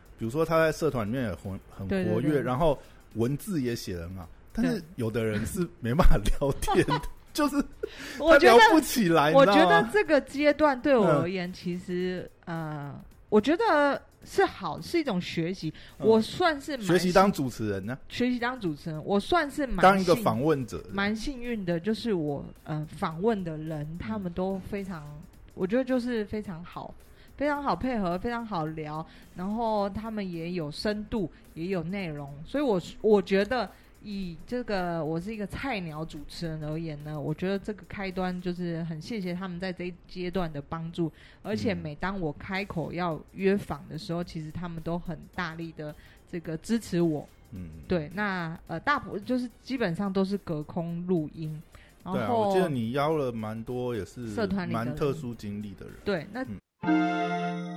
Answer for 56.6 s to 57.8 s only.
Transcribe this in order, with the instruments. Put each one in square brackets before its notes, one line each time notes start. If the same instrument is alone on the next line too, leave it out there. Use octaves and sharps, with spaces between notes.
[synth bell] F3 D#4 [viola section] A4 C5 F5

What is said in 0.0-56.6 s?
比如说他在社团里面也很很活跃，对。然后文字也写得很好，但是有的人是没办法聊天的，就是我聊不得，起来，我觉得这个阶段对我嗯而言，其实呃，我觉得是好，是一种学习。嗯。我算是学习当主持人呢，学习当主持人，我算是蛮当一个幸访问者，蛮幸运的，就是我呃访问的人，他们都非常，我觉得就是非常好，非常好配合，非常好聊，然后他们也有深度，也有内容，所以我我觉得以这个我是一个菜鸟主持人而言呢，我觉得这个开端就是很谢谢他们在这一阶段的帮助，而且嗯每当我开口要约访的时候，其实他们都很大力的这个支持我。嗯，对，那呃，大部就是基本上都是隔空录音，然对啊，我记得你邀了蛮多也是社团里的蛮特殊经历的人，对，那嗯。